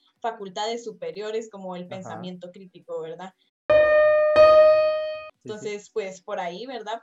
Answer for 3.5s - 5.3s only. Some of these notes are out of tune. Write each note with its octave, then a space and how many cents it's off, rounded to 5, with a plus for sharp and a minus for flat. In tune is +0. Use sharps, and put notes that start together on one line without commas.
D#5 -40
D#5 -10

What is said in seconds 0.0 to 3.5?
facultades superiores como el pensamiento crítico, ¿verdad?